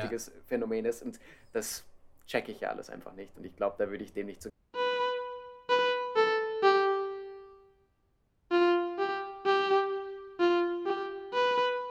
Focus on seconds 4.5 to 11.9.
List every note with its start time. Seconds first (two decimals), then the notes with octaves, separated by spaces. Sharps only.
4.76 B4
5.70 B4
6.16 A4
6.63 G4
8.51 F4
8.98 G4
9.46 G4
10.39 F4
10.86 G4
11.33 B4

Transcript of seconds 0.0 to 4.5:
richtiges Phänomen ist und das checke ich ja alles einfach nicht und ich glaube, da würde ich dem nicht so